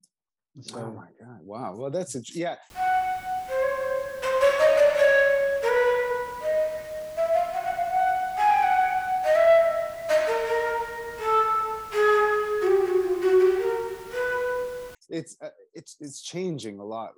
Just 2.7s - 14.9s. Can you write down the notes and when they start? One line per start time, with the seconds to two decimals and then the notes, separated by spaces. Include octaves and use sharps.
2.76 F#5
3.49 C5
3.62 C#5
3.75 C5
4.22 C5
4.41 C#5
4.59 D#5
4.77 D5
4.96 C#5
5.62 A#4
5.69 B4
6.42 D#5
7.16 E5
7.34 F5
7.53 F#5
7.64 F#5
7.77 F5
7.89 F#5
8.38 G#5
8.50 G5
8.63 F#5
9.24 D#5
9.35 E5
10.09 D#5
10.27 A#4
10.45 A#4
11.19 A4
11.93 G#4
12.61 F#4
12.67 G4
12.85 F#4
13.03 F4
13.22 F#4
13.39 G4
13.58 A#4
14.12 B4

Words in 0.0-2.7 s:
So, oh my God! Wow. Well, that's a, yeah.